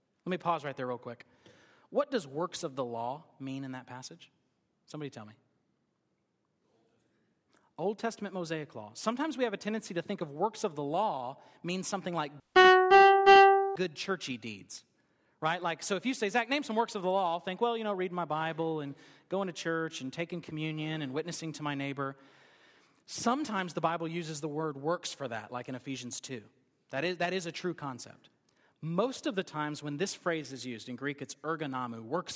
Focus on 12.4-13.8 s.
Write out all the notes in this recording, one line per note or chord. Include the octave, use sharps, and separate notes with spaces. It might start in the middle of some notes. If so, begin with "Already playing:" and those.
F#4
G4
G4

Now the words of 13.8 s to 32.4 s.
good churchy deeds, right? Like, so if you say, Zach, name some works of the law, I'll think, well, you know, reading my Bible and going to church and taking communion and witnessing to my neighbor. Sometimes the Bible uses the word works for that, like in Ephesians 2. That is, that is a true concept. Most of the times when this phrase is used, in Greek it's erga nomou, works